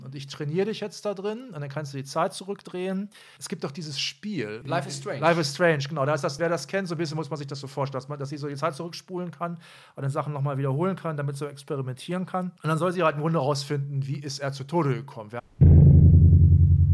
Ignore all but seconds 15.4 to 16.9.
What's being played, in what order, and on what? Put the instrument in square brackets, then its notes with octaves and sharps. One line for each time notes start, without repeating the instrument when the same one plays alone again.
[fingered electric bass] F#1 E2 C#3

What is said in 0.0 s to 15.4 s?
Und ich trainiere dich jetzt da drin und dann kannst du die Zeit zurückdrehen. Es gibt doch dieses Spiel. Life is Strange. Life is Strange, genau. Da ist das, wer das kennt, so ein bisschen muss man sich das so vorstellen, dass, man, dass sie so die Zeit zurückspulen kann und dann Sachen nochmal wiederholen kann, damit sie experimentieren kann. Und dann soll sie halt im Grunde herausfinden, wie ist er zu Tode gekommen, wer